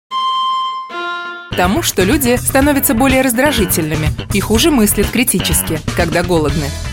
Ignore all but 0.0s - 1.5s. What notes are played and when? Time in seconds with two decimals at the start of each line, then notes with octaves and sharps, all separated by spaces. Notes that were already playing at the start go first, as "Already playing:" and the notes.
0.11 C6
0.90 F4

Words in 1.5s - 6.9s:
тому, что люди становятся более раздражительными и хуже мыслят критически, когда голодны.